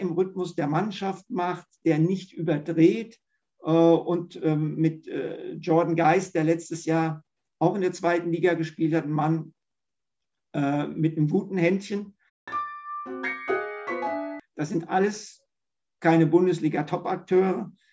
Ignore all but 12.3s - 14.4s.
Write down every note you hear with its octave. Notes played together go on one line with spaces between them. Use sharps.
D6 A6
C4 F#4
G6 G#6 A#6 C7 C#7
G#4 D#5 F5 G5 D#6 F#6
B3 F4 C5 C#6 B6
D4 E5 G#5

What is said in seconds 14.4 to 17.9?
Das sind alles keine Bundesliga-Top-Akteure.